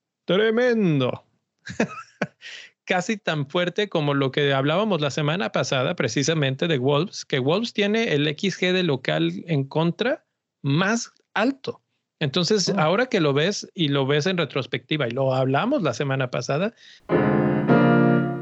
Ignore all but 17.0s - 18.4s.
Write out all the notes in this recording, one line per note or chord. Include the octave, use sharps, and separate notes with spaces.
F1 F2 D3 F3 G#3
C#3 F3 A#3 D4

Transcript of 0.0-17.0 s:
tremendo. Casi tan fuerte como lo que hablábamos la semana pasada, precisamente de Wolves, que Wolves tiene el XG de local en contra más alto. Entonces, Oh. ahora que lo ves y lo ves en retrospectiva y lo hablamos la semana pasada,